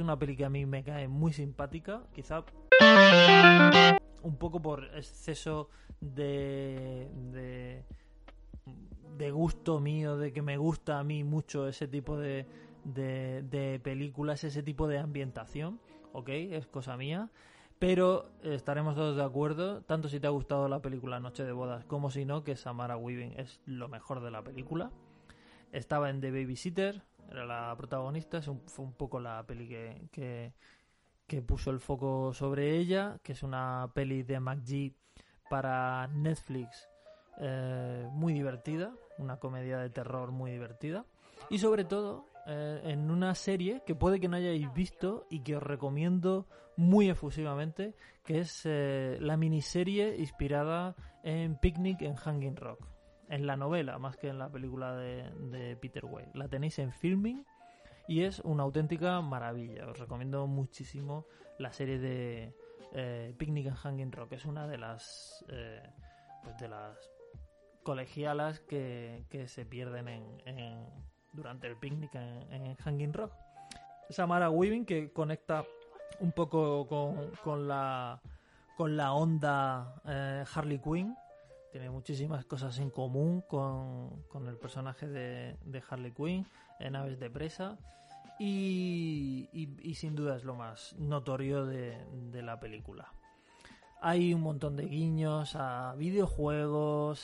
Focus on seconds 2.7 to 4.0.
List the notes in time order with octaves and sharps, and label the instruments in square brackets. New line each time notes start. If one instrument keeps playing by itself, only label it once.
[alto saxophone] C5
[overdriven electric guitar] A3 [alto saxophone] D5
[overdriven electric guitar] G3 [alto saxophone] D5
[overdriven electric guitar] F3 [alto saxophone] C5
[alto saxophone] G4
F4
D4
[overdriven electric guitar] F3 [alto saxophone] G4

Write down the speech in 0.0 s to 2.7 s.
una peli que a mí me cae muy simpática, quizá